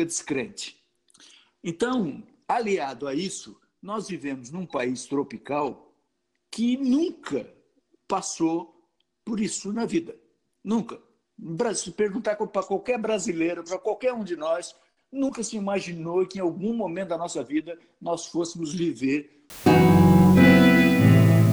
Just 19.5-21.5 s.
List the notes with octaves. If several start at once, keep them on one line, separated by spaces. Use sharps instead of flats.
F#1 E3 F#3 D#4 F#4
B3 C4 E4 B4
A2 C3 E3 G#3